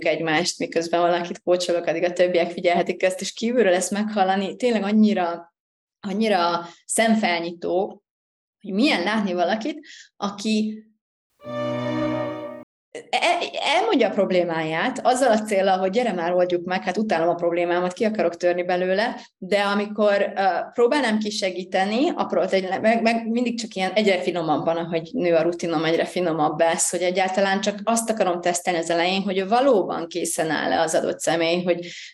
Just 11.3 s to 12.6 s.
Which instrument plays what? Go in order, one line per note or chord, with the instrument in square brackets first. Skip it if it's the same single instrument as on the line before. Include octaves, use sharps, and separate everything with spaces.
[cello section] B2 D#4 [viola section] D5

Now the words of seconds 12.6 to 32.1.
e, elmondja a problémáját, azzal a célral, hogy gyere már, oldjuk meg, hát utálom a problémámat, ki akarok törni belőle, de amikor uh, próbálnám kisegíteni, apró, meg, meg mindig csak ilyen egyre finomabban, ahogy nő a rutinom, egyre finomabb lesz, hogy egyáltalán csak azt akarom tesztelni az elején, hogy valóban készen áll-e az adott személy, hogy